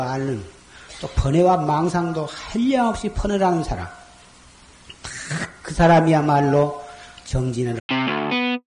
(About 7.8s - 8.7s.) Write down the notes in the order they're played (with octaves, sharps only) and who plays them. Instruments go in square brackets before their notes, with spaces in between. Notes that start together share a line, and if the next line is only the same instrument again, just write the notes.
[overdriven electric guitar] C3
D2
B3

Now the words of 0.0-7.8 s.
아는 또 번외와 망상도 한량 없이 퍼내라는 사람 그 사람이야말로 정진을